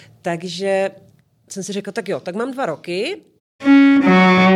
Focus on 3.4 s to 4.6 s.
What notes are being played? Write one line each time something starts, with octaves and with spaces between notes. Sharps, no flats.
C#4
F#3